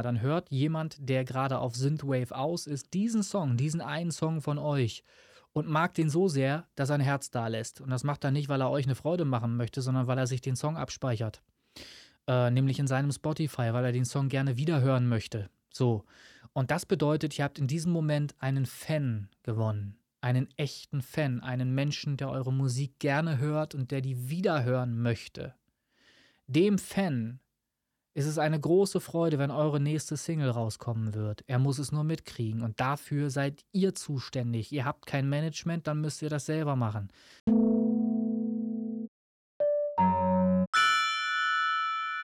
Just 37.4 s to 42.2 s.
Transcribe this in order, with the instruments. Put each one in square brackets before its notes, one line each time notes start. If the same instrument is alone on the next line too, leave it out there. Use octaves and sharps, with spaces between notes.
[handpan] A3 B3
[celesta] D5
[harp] F#2 F#3 [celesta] A#5
[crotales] E6 F#6 A6 D7 F#7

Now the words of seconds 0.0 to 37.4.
Dann hört jemand, der gerade auf Synthwave aus ist, diesen Song, diesen einen Song von euch und mag den so sehr, dass er ein Herz da lässt. Und das macht er nicht, weil er euch eine Freude machen möchte, sondern weil er sich den Song abspeichert. Äh, nämlich in seinem Spotify, weil er den Song gerne wiederhören möchte. So. Und das bedeutet, ihr habt in diesem Moment einen Fan gewonnen. Einen echten Fan, einen Menschen, der eure Musik gerne hört und der die wiederhören möchte. Dem Fan ist es eine große Freude, wenn eure nächste Single rauskommen wird. Er muss es nur mitkriegen und dafür seid ihr zuständig. Ihr habt kein Management, dann müsst ihr das selber machen.